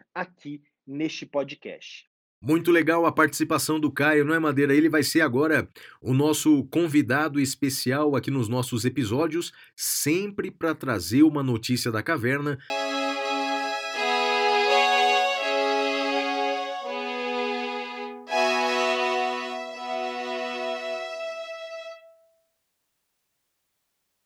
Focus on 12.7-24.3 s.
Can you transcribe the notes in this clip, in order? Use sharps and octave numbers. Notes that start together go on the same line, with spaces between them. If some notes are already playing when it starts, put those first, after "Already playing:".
Already playing: C#4 G#4 E5 G#5
E5 G#5
B3 G#4
C#5 F#5
C#4 G#4 E5
C#5 F#5
B3 G#4
B3 F#4 E5 G#5
E5
E5
B3 F#4 E5